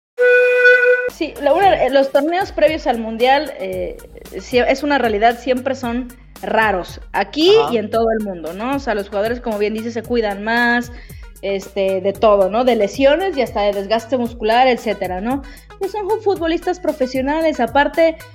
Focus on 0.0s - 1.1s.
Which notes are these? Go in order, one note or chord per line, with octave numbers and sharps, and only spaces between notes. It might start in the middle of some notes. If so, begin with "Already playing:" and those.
B4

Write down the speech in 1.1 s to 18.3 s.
Sí, la- una- los torneos previos al Mundial eh, sí, es una realidad, siempre son raros, aquí Ajá. y en todo el mundo, ¿no? O sea, los jugadores, como bien dice, se cuidan más, este, de todo, ¿no? De lesiones y hasta de desgaste muscular, etcétera, ¿no? Pues son futbolistas profesionales, aparte,